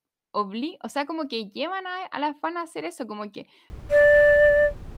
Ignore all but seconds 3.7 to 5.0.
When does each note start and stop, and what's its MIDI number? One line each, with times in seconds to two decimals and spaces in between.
3.91 4.66 74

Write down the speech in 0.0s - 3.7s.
obli, o sea, como que llevan a, a las fans a hacer eso, como que